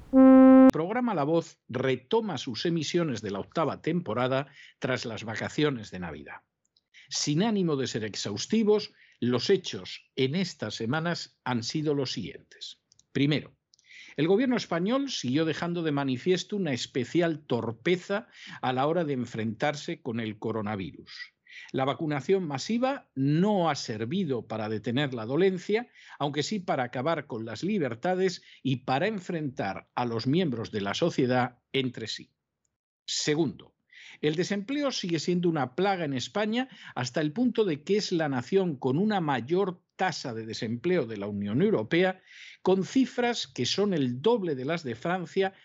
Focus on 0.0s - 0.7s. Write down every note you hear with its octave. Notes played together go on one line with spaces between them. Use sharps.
C4